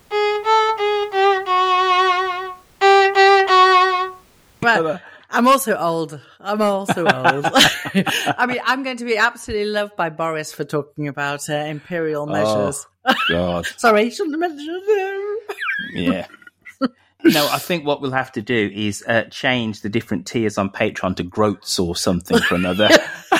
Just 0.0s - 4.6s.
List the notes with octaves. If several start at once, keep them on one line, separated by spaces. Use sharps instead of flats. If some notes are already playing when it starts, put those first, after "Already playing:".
G#4
A4
G#4
G4
F#4
G4
G4
F#4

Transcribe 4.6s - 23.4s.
Well, like I'm also old. I'm also old. I mean, I'm going to be absolutely loved by Boris for talking about uh, imperial oh, measures. Oh, God. Sorry, shouldn't have mentioned him. yeah. No, I think what we'll have to do is uh, change the different tiers on Patreon to groats or something for another.